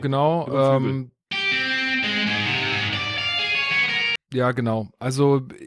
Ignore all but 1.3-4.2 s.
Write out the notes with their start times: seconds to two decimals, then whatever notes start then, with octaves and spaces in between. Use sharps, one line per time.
1.33 G4
1.52 C4
2.03 G#3
2.27 G#2
2.45 C3
2.71 G#2
2.93 D5
3.18 F5
3.39 G#4
3.55 C#5
3.72 B3
3.89 A#4